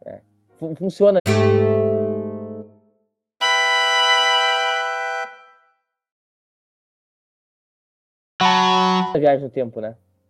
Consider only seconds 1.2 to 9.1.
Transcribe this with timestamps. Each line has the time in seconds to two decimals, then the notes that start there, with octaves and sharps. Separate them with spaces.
1.26 G#2 A3 G4
3.41 B4 E5 G5 B5
8.41 F#3 F#5 A5 B5